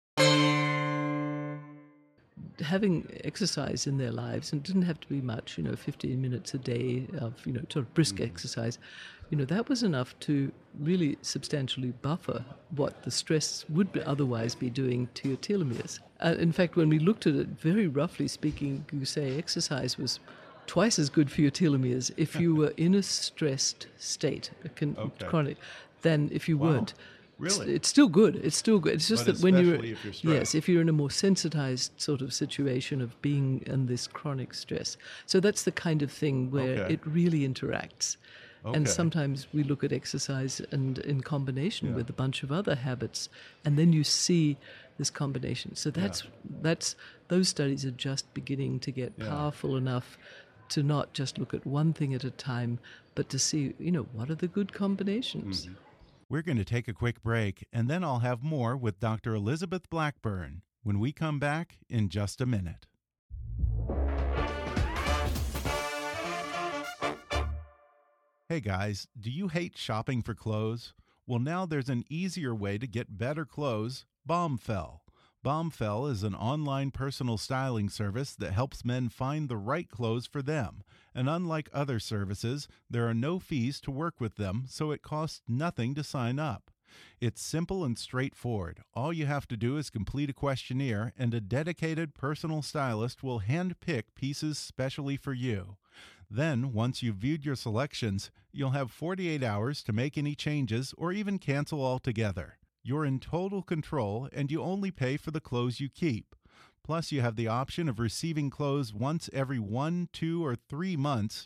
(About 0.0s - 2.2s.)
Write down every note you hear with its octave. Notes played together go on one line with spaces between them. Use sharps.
D3 C5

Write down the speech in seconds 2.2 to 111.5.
having exercise in their lives, and it didn't have to be much, you know, 15 minutes a day of, you know, sort of brisk mm-hmm. exercise, you know, that was enough to really substantially buffer what the stress would be otherwise be doing to your telomeres. Uh, in fact, when we looked at it, very roughly speaking, you say exercise was twice as good for your telomeres if you were in a stressed state, con- okay. chronic, than if you wow. weren't. Really? It's, still good. It's still good. It's just but that when you're, if you're yes, if you're in a more sensitized sort of situation of being in this chronic stress. So that's the kind of thing where okay. it really interacts. Okay. And sometimes we look at exercise and in combination yeah. with a bunch of other habits, and then you see this combination. So that's yeah. that's those studies are just beginning to get yeah. powerful enough to not just look at one thing at a time, but to see, you know, what are the good combinations. Mm -hmm. We're going to take a quick break, and then I'll have more with Dr. Elizabeth Blackburn when we come back in just a minute. Hey guys, do you hate shopping for clothes? Well, now there's an easier way to get better clothes Bombfell. Bombfell is an online personal styling service that helps men find the right clothes for them. And unlike other services, there are no fees to work with them, so it costs nothing to sign up. It's simple and straightforward. All you have to do is complete a questionnaire, and a dedicated personal stylist will handpick pieces specially for you. Then, once you've viewed your selections, you'll have 48 hours to make any changes or even cancel altogether. You're in total control and you only pay for the clothes you keep. Plus, you have the option of receiving clothes once every one, two, or three months